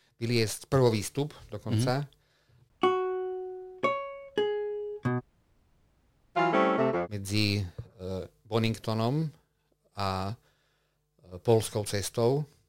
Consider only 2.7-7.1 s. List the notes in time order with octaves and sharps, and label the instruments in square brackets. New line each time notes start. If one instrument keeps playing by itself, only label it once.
[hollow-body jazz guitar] F#4
C#5
G#4
B2
[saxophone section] E3 F#3 F4
G3 A3 C4 C#4 E4
C3 A3
F2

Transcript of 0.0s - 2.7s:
Vyliesť prvý výstup dokonca mm-hmm.